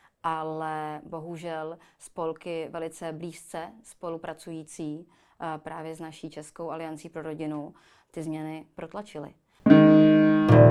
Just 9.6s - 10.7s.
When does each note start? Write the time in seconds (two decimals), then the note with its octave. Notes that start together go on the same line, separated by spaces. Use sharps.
9.66 D#3 G#3
10.48 D#1 A#2